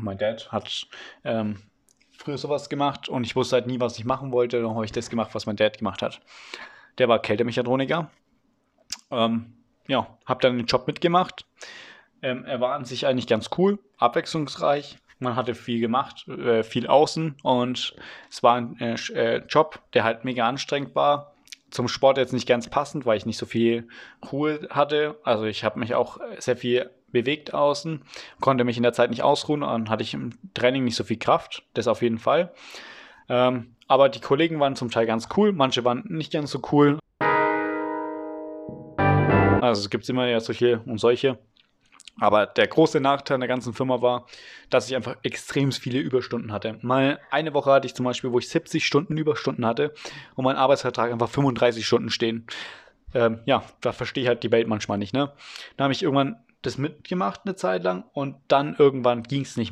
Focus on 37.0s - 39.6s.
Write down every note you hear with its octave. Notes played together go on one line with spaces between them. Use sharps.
D#4 G#4 A#4 B4
G1 G3 G4 D5 G5
G#1 G2 E3 E5 F5 A5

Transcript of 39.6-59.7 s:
also es gibt immer ja solche und solche. Aber der große Nachteil der ganzen Firma war, dass ich einfach extrem viele Überstunden hatte. Mal eine Woche hatte ich zum Beispiel, wo ich 70 Stunden Überstunden hatte und mein Arbeitsvertrag einfach 35 Stunden stehen. Ähm, ja, da verstehe ich halt die Welt manchmal nicht, ne? Da habe ich irgendwann das mitgemacht eine Zeit lang und dann irgendwann ging es nicht